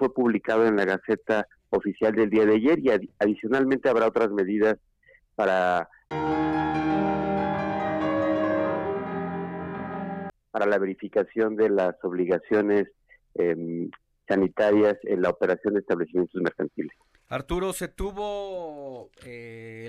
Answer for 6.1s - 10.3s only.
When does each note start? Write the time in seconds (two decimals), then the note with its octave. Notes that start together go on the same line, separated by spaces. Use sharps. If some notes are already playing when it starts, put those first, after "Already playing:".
6.11 D#2 A#4
6.27 D#3
6.32 G#5
6.43 D#2
6.53 G#5
6.58 D#2
6.74 D#3 G5
6.90 G3
7.06 D#2
7.22 G3
7.37 G#1 G#5
7.53 G#1
7.59 G5
7.69 G#2
7.80 D#5
7.85 G#1
8.00 G#1 C#5
8.17 G#2 D#5
8.32 G#2 C#5
8.43 F3 C5
8.57 A#4
8.64 F1 G#4
8.80 F1
8.85 G4
8.96 F2
9.06 G#4
9.12 F2
9.27 F1
9.43 F1
9.59 F1
9.75 F2
9.91 G3 G#4